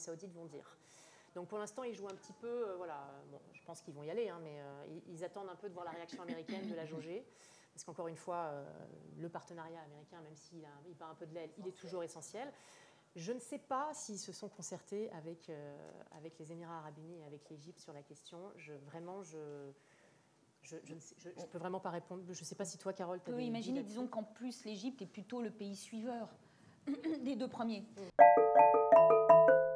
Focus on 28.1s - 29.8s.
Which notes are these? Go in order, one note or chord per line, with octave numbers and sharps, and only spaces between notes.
D5 F5 A5
A4
D5 F5 A5
A4
E5 B5
A4
E5 B5
C5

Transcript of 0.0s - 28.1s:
Saoudite vont dire. Donc pour l'instant, ils jouent un petit peu, euh, voilà. Bon, je pense qu'ils vont y aller, hein, mais euh, ils, attendent un peu de voir la réaction américaine, de la jauger, parce qu'encore une fois, le partenariat américain, même s'il il un peu de l'aile, il est toujours essentiel. Je ne sais pas s'ils se sont concertés avec, avec les Émirats arabes unis et avec l'Égypte sur la question. Je, vraiment, je, je ne peux vraiment pas répondre. Je ne sais pas si toi, Carole, tu peux imaginer, disons qu'en plus, l'Égypte est plutôt le pays suiveur des deux premiers.